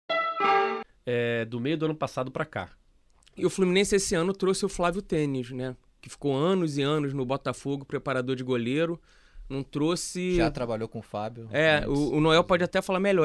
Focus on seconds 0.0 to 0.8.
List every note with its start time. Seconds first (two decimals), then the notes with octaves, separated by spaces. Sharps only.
0.09 E5
0.40 A3 G4